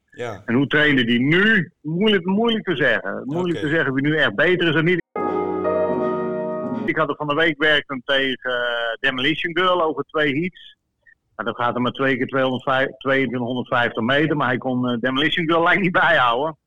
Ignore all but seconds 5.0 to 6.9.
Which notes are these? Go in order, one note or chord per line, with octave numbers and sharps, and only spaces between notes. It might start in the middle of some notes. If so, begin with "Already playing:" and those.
F#2 F#3 D#4 G#4
A#4 D#5
D#3 F#3 A#3 D#4
A#2 G#3 C#4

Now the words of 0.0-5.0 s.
Ja, En hoe trainde die nu? Moeilijk, moeilijk te zeggen. Moeilijk te zeggen wie nu echt beter is of niet.